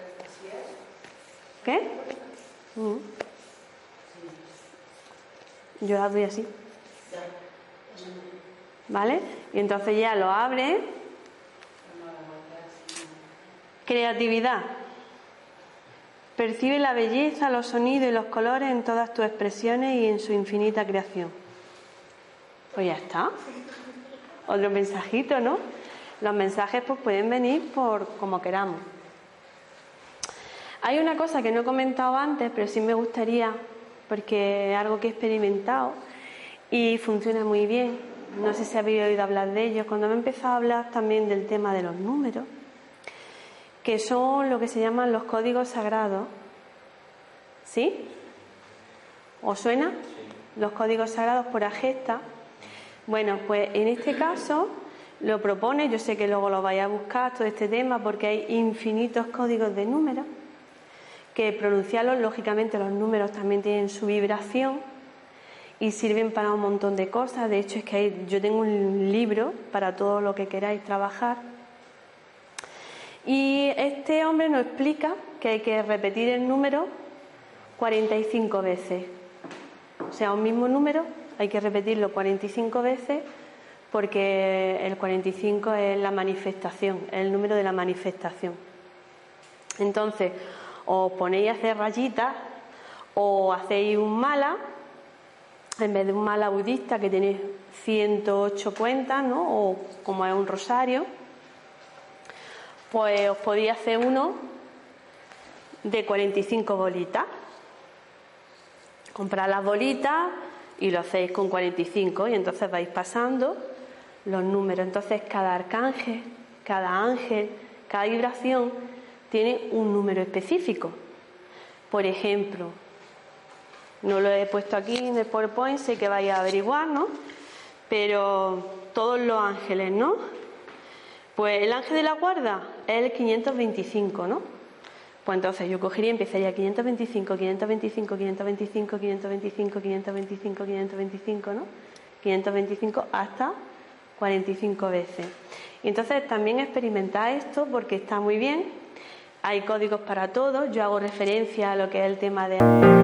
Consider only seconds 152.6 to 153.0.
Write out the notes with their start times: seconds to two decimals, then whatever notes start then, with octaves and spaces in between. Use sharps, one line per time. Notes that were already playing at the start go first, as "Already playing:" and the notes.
Already playing: A#2 D#4
152.82 F3 G4